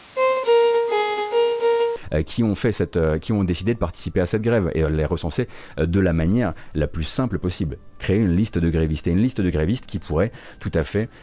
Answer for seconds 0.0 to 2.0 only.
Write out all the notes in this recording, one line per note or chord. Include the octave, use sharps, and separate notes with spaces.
C5
A#4
G#4
A#4
A#4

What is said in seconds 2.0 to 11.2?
euh, qui ont fait cette, euh, qui ont décidé de participer à cette grève, et les recenser euh, de la manière la plus simple possible. Créer une liste de grévistes, et une liste de grévistes qui pourrait tout à fait